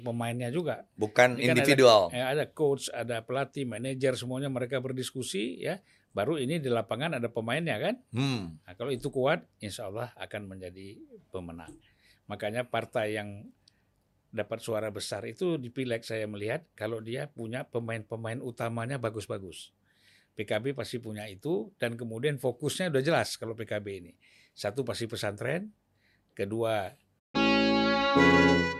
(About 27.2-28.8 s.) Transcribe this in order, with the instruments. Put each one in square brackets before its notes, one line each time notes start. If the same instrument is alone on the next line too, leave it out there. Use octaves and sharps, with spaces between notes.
[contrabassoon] A1 [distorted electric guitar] C#4
[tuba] F2 [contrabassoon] C#3 [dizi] B4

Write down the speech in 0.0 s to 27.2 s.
pemainnya juga. bukan Ini kan individual. Ada, eh, ada coach, ada pelatih, manajer, semuanya mereka berdiskusi ya. Baru ini di lapangan ada pemainnya kan. Hmm, Nah, kalau itu kuat, insya Allah akan menjadi pemenang. Makanya partai yang dapat suara besar itu di pileg saya melihat kalau dia punya pemain-pemain utamanya bagus-bagus. PKB pasti punya itu dan kemudian fokusnya udah jelas kalau PKB ini. Satu pasti pesantren, kedua